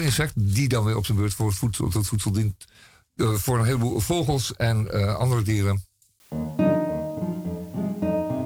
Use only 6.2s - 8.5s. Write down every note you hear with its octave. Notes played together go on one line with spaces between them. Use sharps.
D#2
D3 F3 D#4
D#2
D3
F3
F2
C3 F3 G#3
F2 D#4
C3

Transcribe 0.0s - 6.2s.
insect, die dan weer op zijn beurt voor het voedsel, tot voedsel dient voor een heleboel vogels en andere dieren.